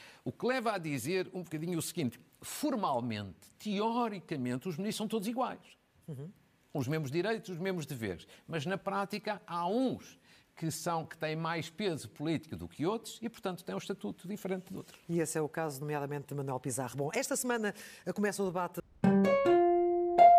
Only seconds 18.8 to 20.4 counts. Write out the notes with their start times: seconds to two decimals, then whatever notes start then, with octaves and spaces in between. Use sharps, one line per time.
19.04 G3
19.25 C#5
19.46 F4
20.19 F5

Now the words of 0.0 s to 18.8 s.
O que leva a dizer um bocadinho o seguinte: formalmente, teoricamente, os ministros são todos iguais. Uhum. Os mesmos direitos, os mesmos deveres. Mas na prática há uns que, são, que têm mais peso político do que outros e, portanto, têm um estatuto diferente de outros. E esse é o caso, nomeadamente, de Manuel Pizarro. Bom, esta semana começa o debate